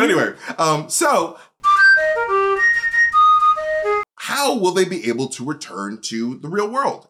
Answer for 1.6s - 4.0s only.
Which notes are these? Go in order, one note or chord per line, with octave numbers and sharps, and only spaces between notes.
D6
G6
D#5
A#4
G4
A#6
A#6
A#6
D#6
D#6
D#5
G#4